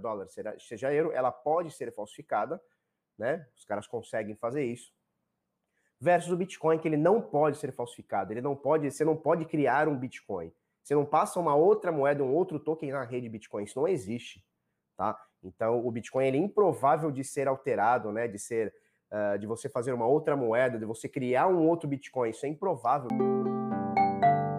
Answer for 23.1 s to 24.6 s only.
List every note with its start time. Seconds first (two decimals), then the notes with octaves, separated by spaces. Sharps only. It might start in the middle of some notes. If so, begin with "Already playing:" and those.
Already playing: C3 A3 C4 G5
23.19 G4
23.45 G4
23.71 G2
23.97 G2 G5
24.22 D3 F5